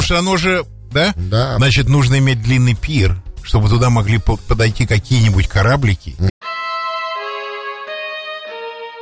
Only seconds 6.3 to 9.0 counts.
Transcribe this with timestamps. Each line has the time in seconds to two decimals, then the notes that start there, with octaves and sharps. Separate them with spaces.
6.42 E5 C6
7.18 G#4 C#5
7.87 D#5
8.48 A#4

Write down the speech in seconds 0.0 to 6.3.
что оно же, да? Да. Значит, нужно иметь длинный пир, чтобы туда могли подойти какие-нибудь кораблики mm.